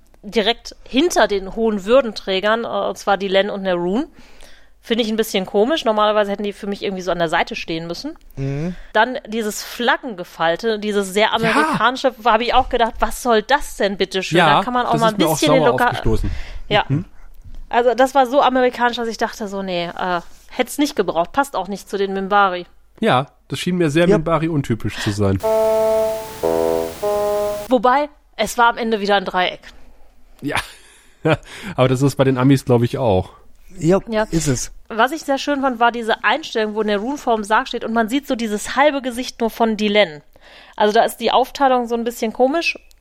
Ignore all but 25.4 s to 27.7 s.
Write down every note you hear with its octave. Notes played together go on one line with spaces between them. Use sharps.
A3
E2
G#3